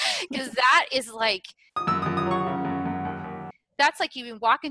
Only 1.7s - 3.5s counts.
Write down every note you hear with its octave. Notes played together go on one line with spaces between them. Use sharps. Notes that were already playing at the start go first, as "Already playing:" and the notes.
D#6
F#2 E6
F#2 D#6
D#6
F#3 C#6
C#3
F#2
F#2
D#2
D#2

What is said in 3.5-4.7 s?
that's like you've been walking